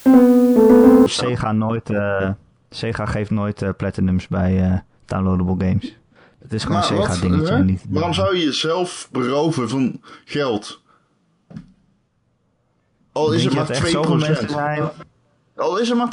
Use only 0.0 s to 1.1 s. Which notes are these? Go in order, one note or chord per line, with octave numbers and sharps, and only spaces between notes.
C4
B3
A3
B3
C4